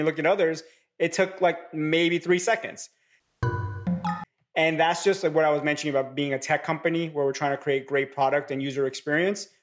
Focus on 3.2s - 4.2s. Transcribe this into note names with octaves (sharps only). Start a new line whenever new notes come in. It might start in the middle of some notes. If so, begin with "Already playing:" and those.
G2 A#2 B5 F#6
F3
G#5 D#6 A6